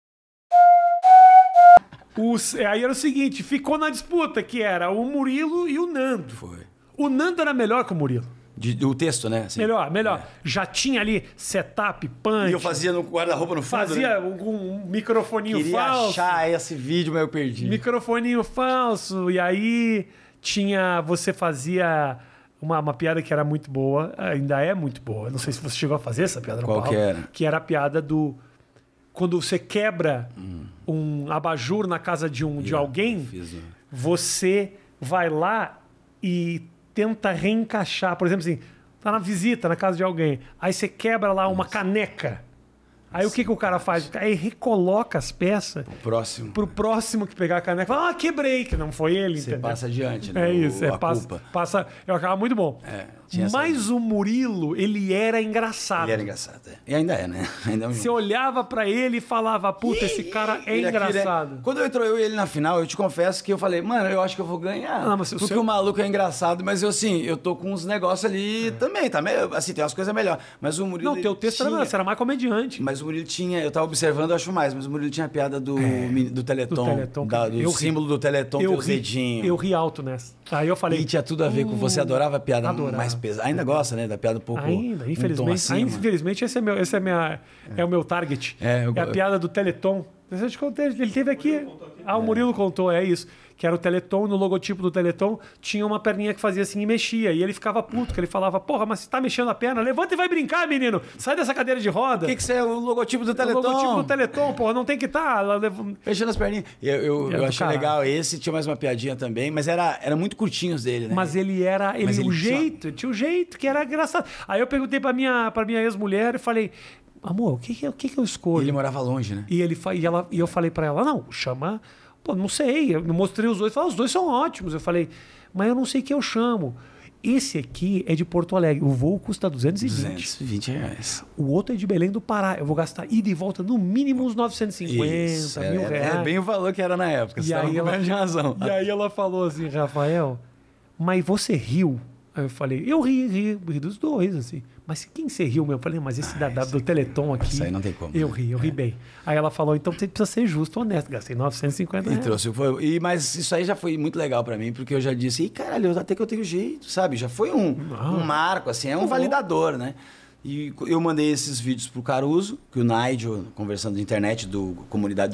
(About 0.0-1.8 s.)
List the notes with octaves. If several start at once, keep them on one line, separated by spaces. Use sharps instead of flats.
F5
F#5
F5